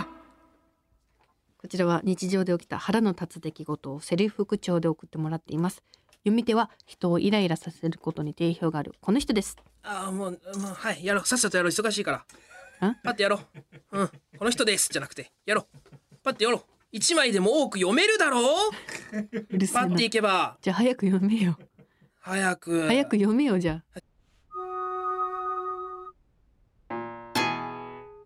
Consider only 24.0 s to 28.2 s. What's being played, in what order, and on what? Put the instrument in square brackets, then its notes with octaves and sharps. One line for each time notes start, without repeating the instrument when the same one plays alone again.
[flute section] F#4 D#6
[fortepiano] A#2
[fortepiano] B2 E3 [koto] G#4 G#5 A5